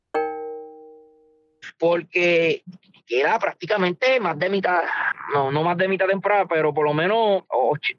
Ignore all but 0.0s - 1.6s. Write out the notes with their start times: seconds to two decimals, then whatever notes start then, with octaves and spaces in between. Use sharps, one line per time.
0.14 D#4 A#4 C#5 G5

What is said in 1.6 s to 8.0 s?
porque queda prácticamente más de mitad, no, no más de mitad temporada, pero por lo menos och-